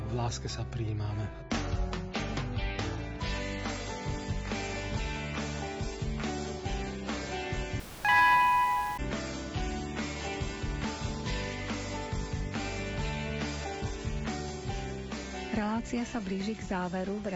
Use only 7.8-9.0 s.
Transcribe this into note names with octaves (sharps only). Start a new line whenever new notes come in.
G#5 B5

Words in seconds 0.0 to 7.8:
v láske sa príjmame.